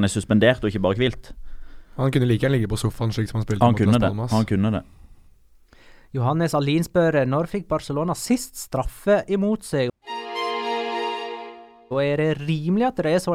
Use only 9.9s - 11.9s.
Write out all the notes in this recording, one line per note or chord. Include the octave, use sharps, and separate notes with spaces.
A#3 F4 G#4 A#5
C6
A#5
A#5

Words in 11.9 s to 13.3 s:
og er det rimelig at det er så